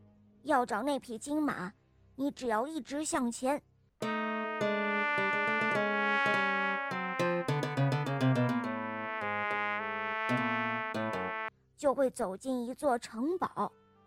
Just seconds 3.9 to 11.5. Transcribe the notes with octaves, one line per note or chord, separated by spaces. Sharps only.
A3 D#4
G#3 D4
G3
G#3
A3
A3
G3
G#3 C#4
G#3
G3
F#3 C4
F3
D3 B3
D3
C#3
D3
C#3 A#3
C3
B2
A#2
A2 A3
G#2 G#3
G#2
A3
B2
A#2
A2 A3
F#2